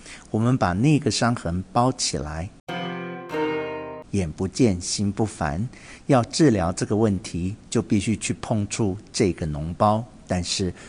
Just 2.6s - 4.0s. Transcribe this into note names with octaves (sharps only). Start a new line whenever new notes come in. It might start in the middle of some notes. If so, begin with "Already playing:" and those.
C3 F3 B3
E2 C3 D#4 A#4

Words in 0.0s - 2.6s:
我们把那个伤痕包起来。